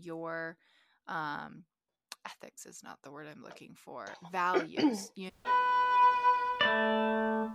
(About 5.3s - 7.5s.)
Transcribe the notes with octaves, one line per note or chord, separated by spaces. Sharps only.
B4
A3 D5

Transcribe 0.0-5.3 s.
your um ethics is not the word I'm looking for. Values, you